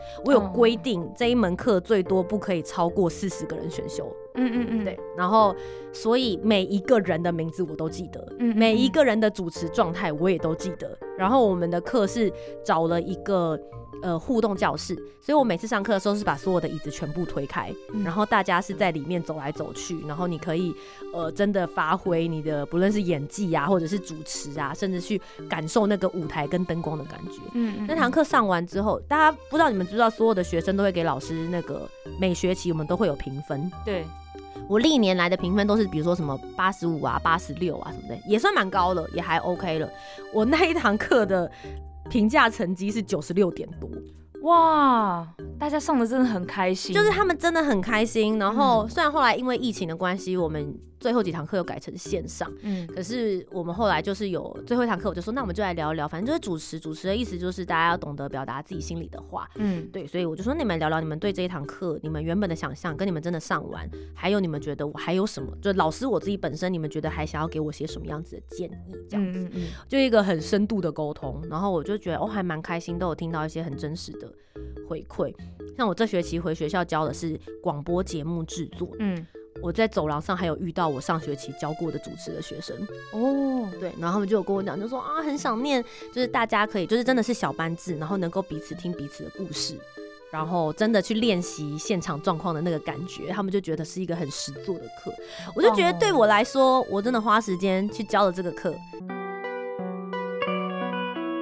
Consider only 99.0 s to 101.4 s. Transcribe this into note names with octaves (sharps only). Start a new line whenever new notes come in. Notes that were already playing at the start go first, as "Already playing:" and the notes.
Already playing: F#3
B3 G4
B4
F#3
B4
C#5
F#3 D5
C#5
B3
B4
E4 C#5